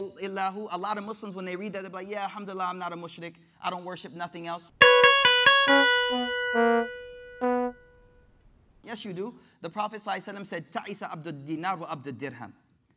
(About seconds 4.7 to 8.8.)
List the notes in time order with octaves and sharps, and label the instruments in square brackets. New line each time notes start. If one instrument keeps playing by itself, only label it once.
[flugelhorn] B4 [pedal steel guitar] C#5
[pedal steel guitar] C#5
B4
C#5
[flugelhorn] C#4 [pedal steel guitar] B4
[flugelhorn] B3
A#3
B3